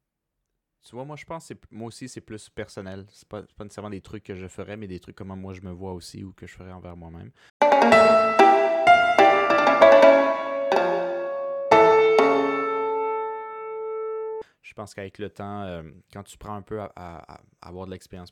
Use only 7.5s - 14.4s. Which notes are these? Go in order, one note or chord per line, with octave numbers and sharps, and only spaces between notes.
D4
C#4
A#3
A3 E5
E4 G4
F5
E4 G4 D5
E4 D5
D4
C#4 E4
E4 C#5
D4
C#4 E4
G3
F3
E3 A4
C#3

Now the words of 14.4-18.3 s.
Je pense qu'avec le temps, euh, quand tu prends un peu à, avoir de l'expérience